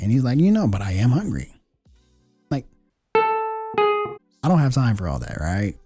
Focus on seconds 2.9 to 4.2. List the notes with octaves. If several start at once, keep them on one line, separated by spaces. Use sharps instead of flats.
A4
G#4